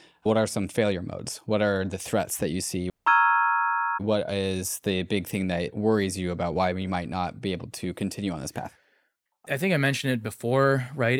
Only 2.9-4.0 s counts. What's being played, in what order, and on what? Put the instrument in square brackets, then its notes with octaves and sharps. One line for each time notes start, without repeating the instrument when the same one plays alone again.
[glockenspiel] A#5 C#6 E6 F6 G#6 D#7